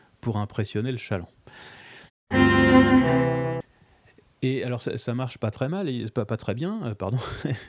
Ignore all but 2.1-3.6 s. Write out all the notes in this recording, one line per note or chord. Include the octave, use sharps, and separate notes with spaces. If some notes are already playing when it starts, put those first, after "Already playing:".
D2 G2 C4 F4
C3 E3